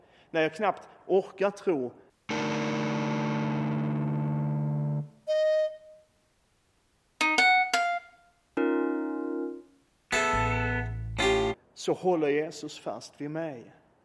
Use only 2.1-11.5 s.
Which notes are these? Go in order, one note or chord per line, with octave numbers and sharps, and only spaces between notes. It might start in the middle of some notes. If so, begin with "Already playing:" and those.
D3 A3 D4 D#4 A#4
D#5
D#4
F#5
F5
C#4 D#4 F4 A#4
B3 G#4 A4 E5 A5
A1
A2 C#4 F4 G4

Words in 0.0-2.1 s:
när jag knappt orkar tro,